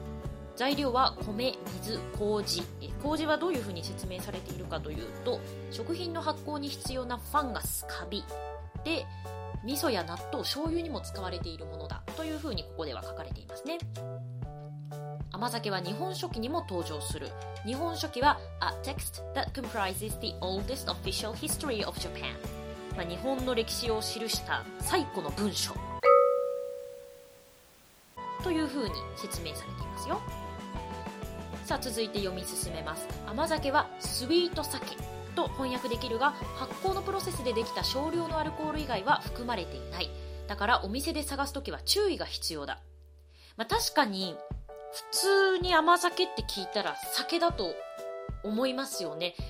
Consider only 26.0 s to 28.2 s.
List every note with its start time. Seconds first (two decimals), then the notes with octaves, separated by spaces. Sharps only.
26.03 B4 C#5 D#6 E6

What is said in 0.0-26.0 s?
材料は米、水、麹。麹はどういうふうに説明されているかというと、食品の発酵に必要なファンガス、カビ。で、味噌や納豆、醤油にも使われているものだというふうにここでは書かれていますね。甘酒は日本書紀にも登場する。日本書紀は A text that comprises the oldest official history of Japan。まあ、日本の歴史を記した最古の文書